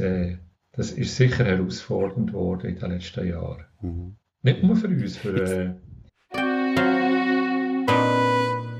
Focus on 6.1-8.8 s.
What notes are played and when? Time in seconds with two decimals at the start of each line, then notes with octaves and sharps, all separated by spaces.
6.34 C4 F#4 D5 G5
6.76 F#3 F4 C5
7.88 A#2 D4 D#4 B4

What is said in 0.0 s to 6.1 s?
Äh, das ist sicher herausfordernd worden in den letzten Jahren. Mhm. Nicht nur für uns, für, äh,